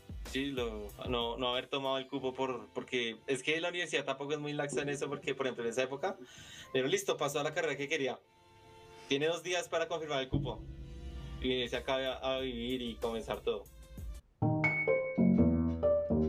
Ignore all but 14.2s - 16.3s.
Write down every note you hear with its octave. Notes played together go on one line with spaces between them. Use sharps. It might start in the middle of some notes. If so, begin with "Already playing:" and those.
D#3
C#7
C5
F#1
E2
D5
D#2